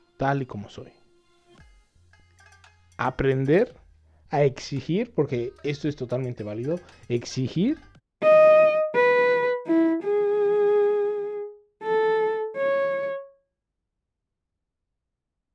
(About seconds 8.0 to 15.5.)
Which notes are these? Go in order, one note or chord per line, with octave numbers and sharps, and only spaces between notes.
D#5
B4
E4
G#4
A4
C#5